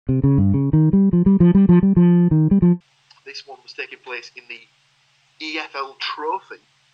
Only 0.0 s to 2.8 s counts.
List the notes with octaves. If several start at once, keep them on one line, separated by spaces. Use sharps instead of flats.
C3
C#3
G2
C#3
D#3
G3
F3
G3
F3
G3
F3
G3
F3
D#3
G3
F3